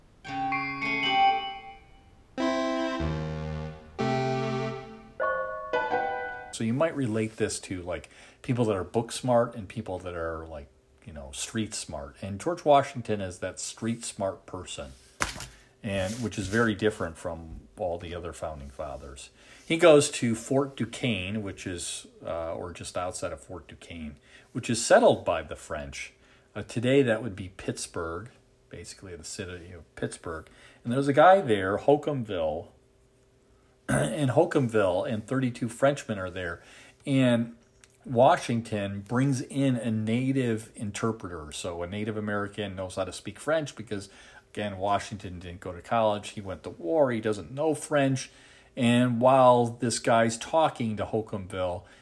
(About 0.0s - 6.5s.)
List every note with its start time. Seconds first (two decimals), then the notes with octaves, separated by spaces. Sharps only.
0.25 C#3 C#5 G5
0.52 C#6 C7 D7
0.82 A3 C#4 C#7 D#7
1.03 C4 G4 F#7
2.38 C4 E4 C5
3.00 D#2
3.99 C3 A3 G4
5.20 C5 D#5 C#6
5.73 B4 D#5 A5
5.91 B4 F#5 G5